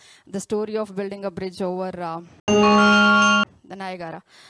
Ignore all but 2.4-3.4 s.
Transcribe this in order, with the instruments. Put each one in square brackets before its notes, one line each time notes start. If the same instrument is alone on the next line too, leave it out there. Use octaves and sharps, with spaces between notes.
[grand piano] G#3 [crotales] F7
[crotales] C#6
F6
F7
F6
F7